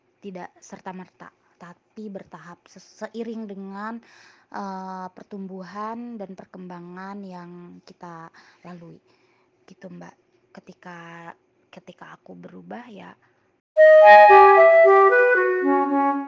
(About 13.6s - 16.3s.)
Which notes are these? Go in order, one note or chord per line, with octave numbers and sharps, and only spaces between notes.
D#5
G#5
G4
E5
G4
B4
F#4
C#4
C#4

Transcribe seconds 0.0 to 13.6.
tidak serta-merta tapi bertahap seiring dengan uh, pertumbuhan dan perkembangan yang kita lalui. Gitu mbak. Ketika ketika aku berubah ya